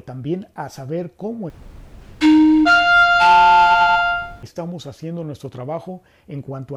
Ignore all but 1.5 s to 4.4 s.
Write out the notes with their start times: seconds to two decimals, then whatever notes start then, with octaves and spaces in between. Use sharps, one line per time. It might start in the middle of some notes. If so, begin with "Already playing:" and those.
2.22 D#4
2.66 F5 F6
3.20 A5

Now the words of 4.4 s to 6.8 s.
estamos haciendo nuestro trabajo en cuanto